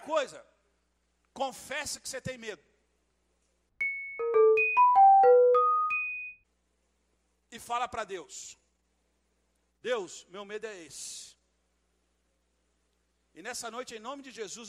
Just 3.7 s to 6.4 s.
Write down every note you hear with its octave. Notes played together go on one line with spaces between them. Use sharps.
C#7
A#4
A4
D#7
B5
G5
B4
D#6
D#7